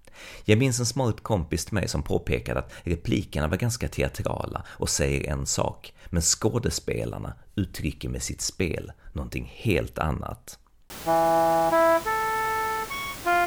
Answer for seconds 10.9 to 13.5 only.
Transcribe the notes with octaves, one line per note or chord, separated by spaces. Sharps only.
E3
E4
A4
C#6
F4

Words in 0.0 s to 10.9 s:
Jag minns en smart kompis till mig som påpekade att replikerna var ganska teatrala och säger en sak, men skådespelarna uttrycker med sitt spel någonting helt annat.